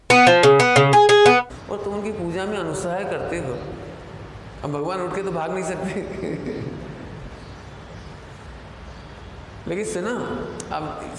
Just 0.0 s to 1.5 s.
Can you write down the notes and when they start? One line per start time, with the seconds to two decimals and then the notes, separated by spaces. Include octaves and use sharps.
0.10 B3
0.27 F3
0.43 C#3
0.60 B3
0.76 C#3
0.93 G#4
1.09 G#4
1.26 B3